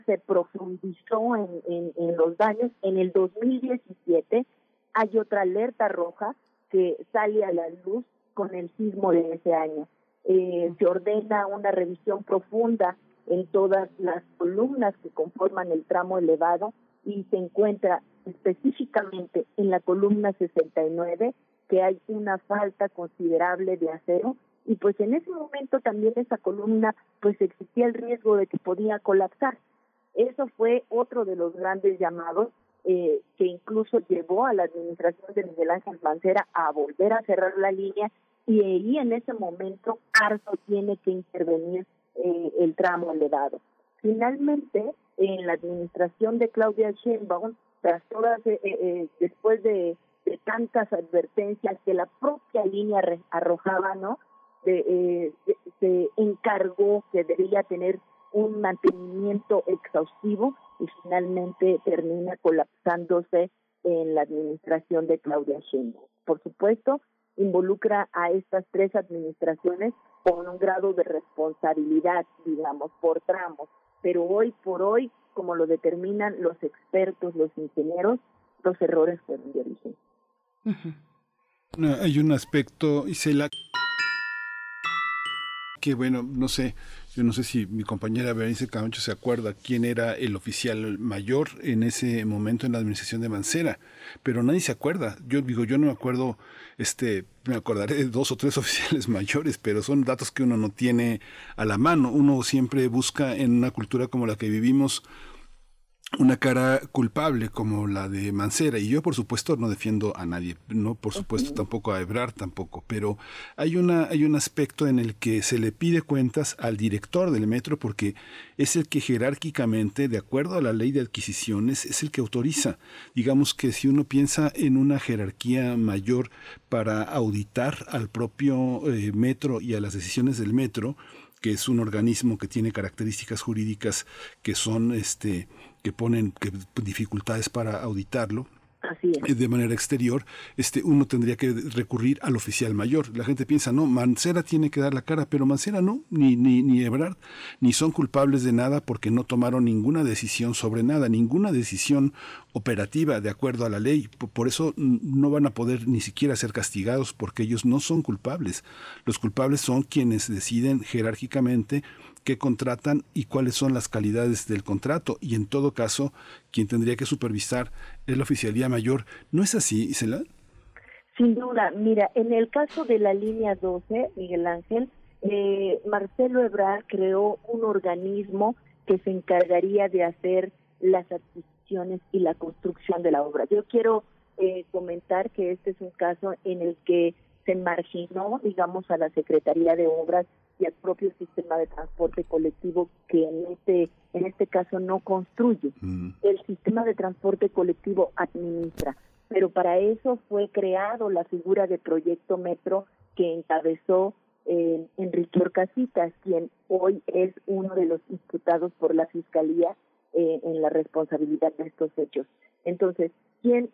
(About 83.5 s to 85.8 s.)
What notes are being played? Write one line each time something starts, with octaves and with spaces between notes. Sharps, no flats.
G7
B5 F6 A#6
F6 A6 D7 E7
D6 E6 B6 E7
F#7